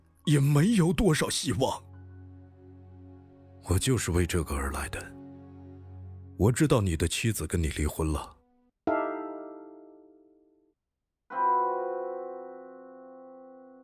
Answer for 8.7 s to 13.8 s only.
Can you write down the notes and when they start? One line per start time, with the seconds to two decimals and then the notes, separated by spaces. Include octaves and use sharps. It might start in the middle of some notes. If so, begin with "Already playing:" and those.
8.87 D#4 E4 G4 A4 E5 F5
11.30 F3 C4 F#4 B4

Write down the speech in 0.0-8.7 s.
也没有多少希望。我就是为这个而来的。我知道你的妻子跟你离婚了，